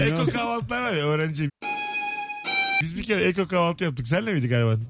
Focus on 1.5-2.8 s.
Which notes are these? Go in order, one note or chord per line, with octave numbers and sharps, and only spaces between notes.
G#5
G5